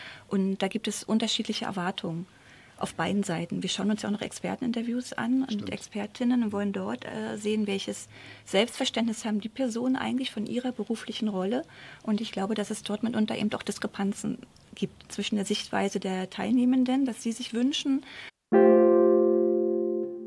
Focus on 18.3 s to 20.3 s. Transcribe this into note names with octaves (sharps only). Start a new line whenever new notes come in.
A3 F4 G4 C5